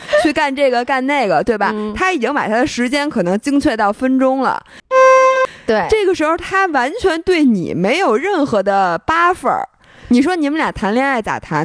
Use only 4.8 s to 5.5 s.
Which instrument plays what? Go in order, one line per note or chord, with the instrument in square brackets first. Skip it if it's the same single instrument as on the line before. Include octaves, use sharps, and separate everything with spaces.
[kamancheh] C5